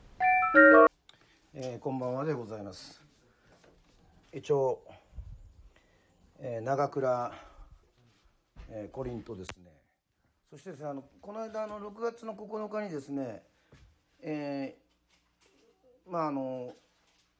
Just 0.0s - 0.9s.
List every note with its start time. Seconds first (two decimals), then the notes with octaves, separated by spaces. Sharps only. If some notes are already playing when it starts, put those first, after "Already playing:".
0.20 F#5 A6 D7
0.42 E6
0.54 D#4 C#5 F6 G6 A#6
0.71 A#4 C5 E5 C#6 D6 F6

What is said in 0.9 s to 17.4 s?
えー、こんばんはでございます。一応、えー、長倉、えー、コリンとですね。そしてですねあのこの間の6月の9日にですね。えー、まああの